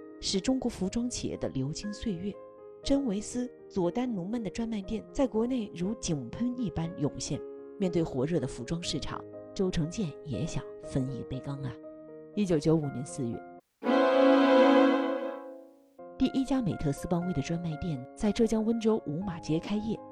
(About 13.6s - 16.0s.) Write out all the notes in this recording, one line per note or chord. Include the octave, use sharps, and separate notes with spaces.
B3 C#4 E4 C5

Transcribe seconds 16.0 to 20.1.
第一家美特斯邦威的专卖店在浙江温州五马街开业。